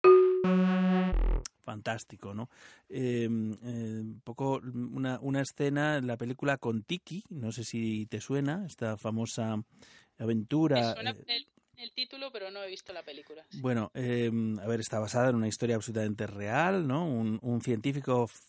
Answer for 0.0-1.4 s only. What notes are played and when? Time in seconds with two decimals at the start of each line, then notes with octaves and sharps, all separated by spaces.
0.04 F#4
0.44 F#3
1.12 E1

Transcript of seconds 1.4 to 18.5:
fantástico, ¿no? Eh, eh, un poco una, una escena en la película con Tiki, no sé si te suena, esta famosa aventura. Me suena eh, el, título, pero no he visto la película. bueno, eh, a ver, está basada en una historia absolutamente real, ¿no? Un, un científico